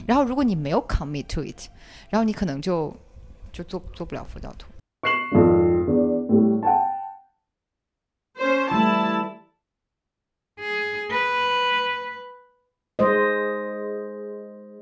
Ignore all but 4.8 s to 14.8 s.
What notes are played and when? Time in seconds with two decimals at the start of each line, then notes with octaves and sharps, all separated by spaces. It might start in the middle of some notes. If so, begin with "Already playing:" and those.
5.03 C#6 F#6 C7 E7 F#7
5.32 G#1 F2
5.87 E2 D4
6.29 A2 G3 A3
6.63 F#5 G5 A5
8.38 C#4 C5
8.71 E3 G3 A3 E4 A5
10.60 G#4
11.10 B4
12.99 G#3 C5 D#5